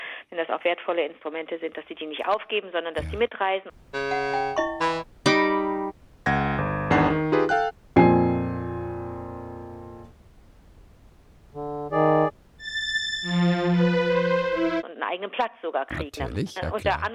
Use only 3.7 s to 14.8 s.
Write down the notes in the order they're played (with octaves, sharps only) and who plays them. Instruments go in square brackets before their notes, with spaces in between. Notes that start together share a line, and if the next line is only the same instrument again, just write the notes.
[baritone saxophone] C#3
[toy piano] F#5
G5
E4 D#5 C#6
[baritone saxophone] E3 [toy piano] B5
[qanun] G3 D#4 B5 D6
[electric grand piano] C#2 F#5 G#6 A#6
G1
G#1 E2 D#3 D4 F#5 C7
D#3
D#4 F4 G4 G#4 B4
A4 F5 G5 F#6
[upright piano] F2 A#2 C4 G#5 C7
[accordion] D3
[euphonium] D#3 [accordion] G#4 D5
[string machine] A6
F3
B4
C5
E4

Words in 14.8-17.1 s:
und einen eigenen Platz sogar kriegen. Natürlich, ne? ja, und da